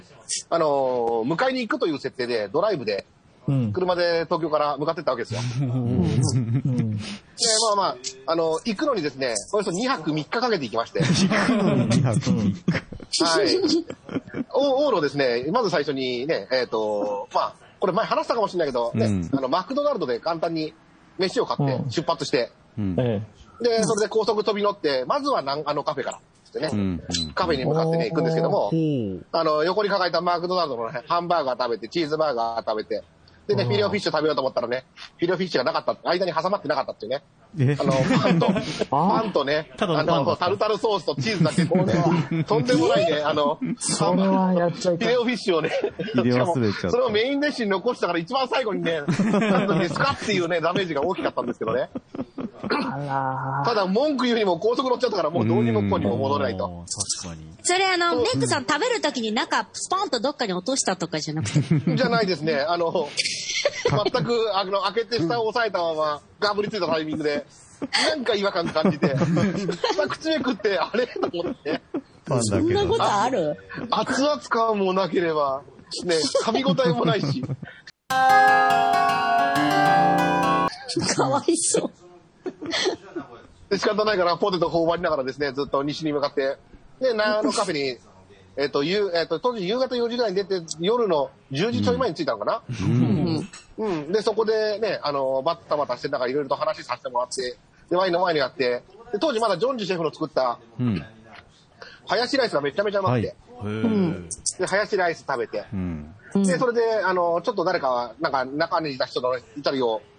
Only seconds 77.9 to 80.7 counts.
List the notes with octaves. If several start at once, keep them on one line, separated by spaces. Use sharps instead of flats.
C4
G#4
A#3
A#3
F#4
A#3
C#4
D3
G4
F2
B4
A3